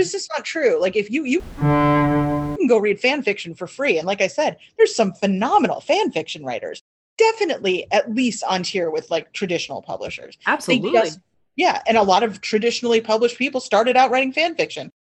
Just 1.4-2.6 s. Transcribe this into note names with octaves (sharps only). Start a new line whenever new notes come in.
D3